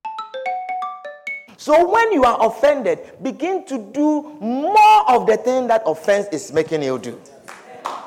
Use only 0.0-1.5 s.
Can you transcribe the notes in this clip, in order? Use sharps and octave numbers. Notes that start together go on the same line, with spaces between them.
A5
E6
C5
F#5
F#5
D6
D5
C#7